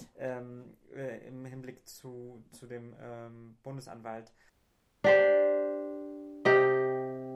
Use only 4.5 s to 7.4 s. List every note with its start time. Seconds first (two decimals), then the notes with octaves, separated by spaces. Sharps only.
5.04 D4 G4 C5
6.45 C3 G4 D#5